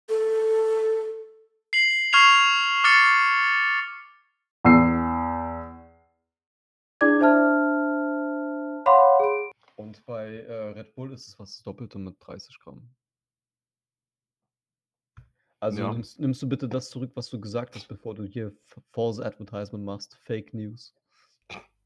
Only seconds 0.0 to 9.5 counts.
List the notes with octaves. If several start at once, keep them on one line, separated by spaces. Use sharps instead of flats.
A4
C7 F#7
C#6 F6 G#6 C7 F7 F#7
D6 F6 A6 C#7
E2 E6 C7
D4 E4 G#4 D5 D6 G#6
D4 C5 E5 A5 F6
C#5 F5 F#5 B5 C6 D6
G#4 D7